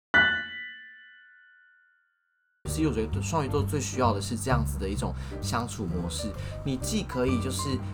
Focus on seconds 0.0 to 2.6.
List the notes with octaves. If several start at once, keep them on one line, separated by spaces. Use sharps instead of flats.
F#6 A6 B6